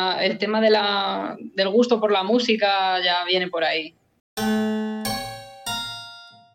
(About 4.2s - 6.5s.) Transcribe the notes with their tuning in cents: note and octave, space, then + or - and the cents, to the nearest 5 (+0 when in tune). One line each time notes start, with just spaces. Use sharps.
A3 -30 G5 +0
C#5 +0 G5 +0 C#6 -10
F5 +0 A#5 +0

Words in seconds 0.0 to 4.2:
el tema de la, del gusto por la música ya viene por ahí.